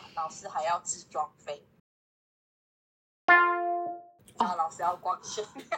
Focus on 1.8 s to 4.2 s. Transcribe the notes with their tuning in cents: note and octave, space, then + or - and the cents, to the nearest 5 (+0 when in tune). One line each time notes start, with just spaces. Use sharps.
F4 +0 A4 +0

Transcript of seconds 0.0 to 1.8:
老师还要自装费。